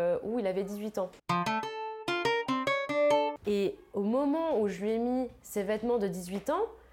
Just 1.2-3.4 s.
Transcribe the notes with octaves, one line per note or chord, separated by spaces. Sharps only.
F3
A3
A4
F4
A#4
C4
C#5
D4
A4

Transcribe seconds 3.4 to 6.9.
Et au moment où je lui ai mis ses vêtements de 18 ans,